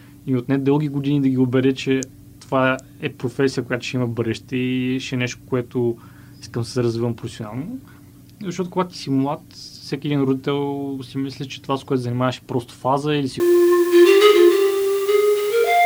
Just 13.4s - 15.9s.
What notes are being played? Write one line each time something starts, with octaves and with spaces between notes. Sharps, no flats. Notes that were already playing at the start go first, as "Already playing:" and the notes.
Already playing: F4
F4
G4
G#4
F4
G4
G#4
G#4
A#4
F5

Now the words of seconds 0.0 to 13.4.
И отне дълги години да ги убере, че това е професия, която ще има бъдеще и ще е нещо, което искам да се развивам професионално. Защото когато ти си млад, всеки един родител си мисли, че това, с което занимаваш е просто фаза или си